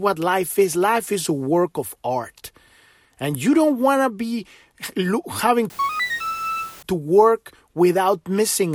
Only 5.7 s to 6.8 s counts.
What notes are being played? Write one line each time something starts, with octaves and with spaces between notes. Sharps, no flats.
C#6
D#6
B6
A#6
E6